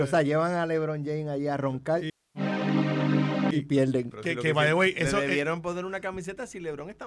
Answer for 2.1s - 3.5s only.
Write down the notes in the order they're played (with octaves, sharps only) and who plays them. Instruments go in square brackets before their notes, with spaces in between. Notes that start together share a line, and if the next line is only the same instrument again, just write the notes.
[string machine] D3 G3 C4 D#4